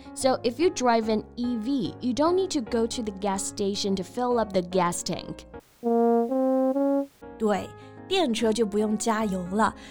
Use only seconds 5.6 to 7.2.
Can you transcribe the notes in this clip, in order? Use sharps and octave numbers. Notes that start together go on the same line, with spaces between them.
A#3
C4
C#4